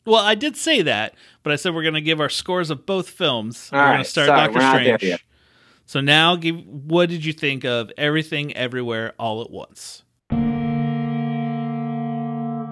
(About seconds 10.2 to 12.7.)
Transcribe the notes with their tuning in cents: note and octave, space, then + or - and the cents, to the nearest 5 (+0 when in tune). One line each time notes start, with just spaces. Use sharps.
D3 +0 A#3 +0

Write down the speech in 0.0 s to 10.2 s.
Well, I did say that, but I said we're gonna give our scores of both films. All we're gonna start sorry, Doctor we're not there Strange. yet. So now, give what did you think of everything, everywhere, all at once?